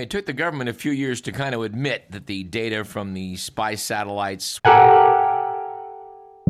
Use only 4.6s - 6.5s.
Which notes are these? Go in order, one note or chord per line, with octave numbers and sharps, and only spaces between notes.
G4 A4 A#4 F#5 G#5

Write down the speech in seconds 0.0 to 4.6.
it took the government a few years to kind of admit that the data from the spy satellites